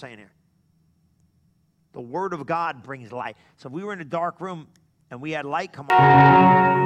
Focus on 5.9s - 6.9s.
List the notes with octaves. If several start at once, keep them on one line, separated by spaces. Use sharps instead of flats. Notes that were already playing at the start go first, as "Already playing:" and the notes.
Already playing: F#4 A#4
C#3
C#3
F#3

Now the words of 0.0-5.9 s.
saying here. The Word of God brings light. So if we were in a dark room and we had light come